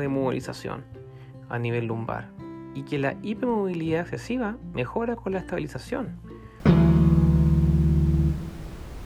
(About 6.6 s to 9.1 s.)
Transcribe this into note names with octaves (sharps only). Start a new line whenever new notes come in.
D2 E3 F#3 G#3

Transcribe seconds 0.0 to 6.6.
de movilización a nivel lumbar y que la hipermovilidad excesiva mejora con la estabilización.